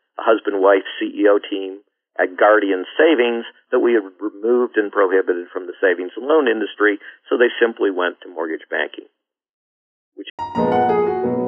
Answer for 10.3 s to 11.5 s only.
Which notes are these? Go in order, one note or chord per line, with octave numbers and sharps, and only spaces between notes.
A#5
A#2 F3 G#3 B3 A#5
F#5
G#4
F#4
B2 F#3 B3